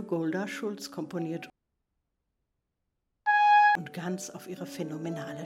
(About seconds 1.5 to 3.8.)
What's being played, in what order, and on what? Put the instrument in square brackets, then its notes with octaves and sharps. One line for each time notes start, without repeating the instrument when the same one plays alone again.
[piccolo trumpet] G#5